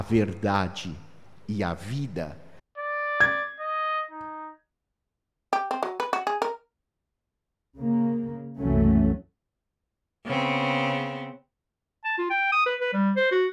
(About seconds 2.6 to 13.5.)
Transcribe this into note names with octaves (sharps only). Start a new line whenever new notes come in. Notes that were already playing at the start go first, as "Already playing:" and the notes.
D5
G#6
D#5
D#4
G4
C4
F#3
B4
F#4
G#4
A#4
C#3 A#3
F#1 C2 E3 F#3 A3 C#4
C#3 B3 C4
A5
F4
G5
D#6
B4
B4
G3
C5
F#4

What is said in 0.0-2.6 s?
verdade e a vida,